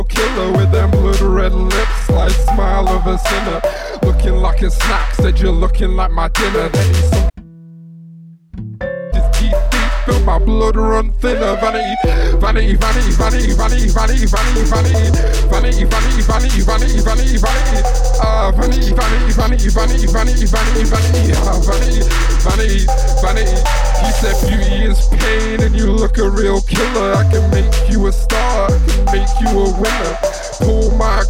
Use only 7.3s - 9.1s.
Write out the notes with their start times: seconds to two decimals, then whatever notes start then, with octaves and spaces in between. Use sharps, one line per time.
7.37 E3
8.53 A2 F#3
8.81 C#3 F3 C5 C#5 A6